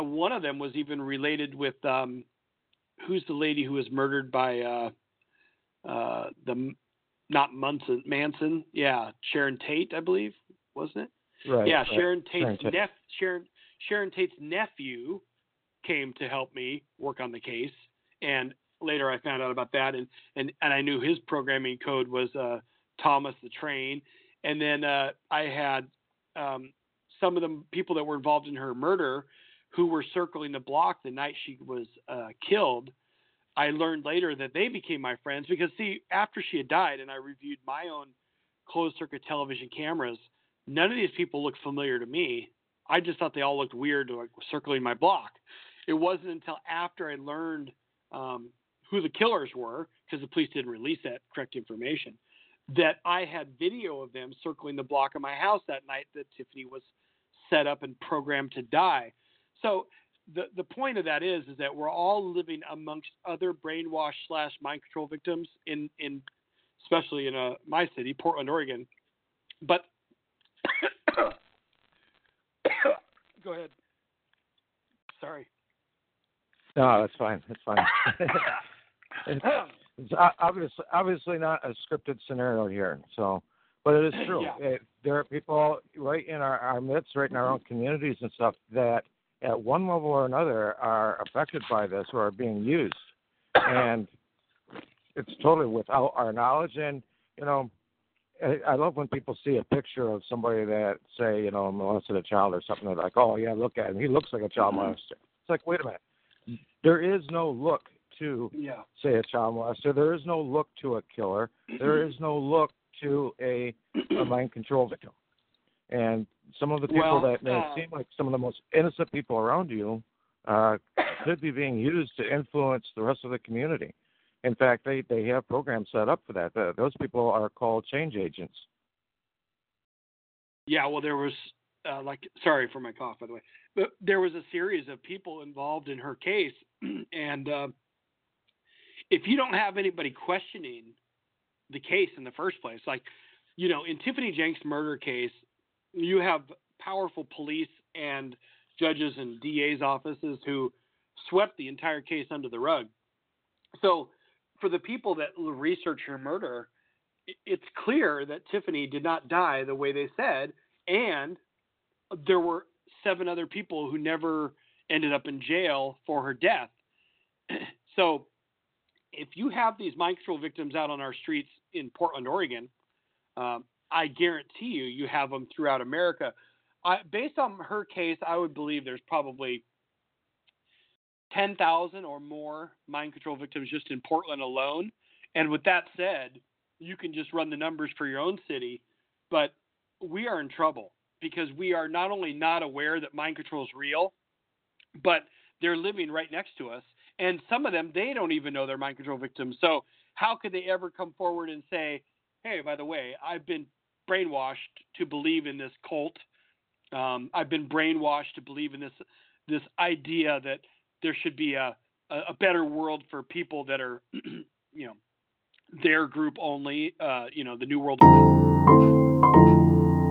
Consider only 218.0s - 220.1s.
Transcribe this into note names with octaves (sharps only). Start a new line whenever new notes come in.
F2 D3 G3 C4 E4 A#5
D3 A3 C4 E4 C6
C6
F2 D3 F3 A3 E4 A#5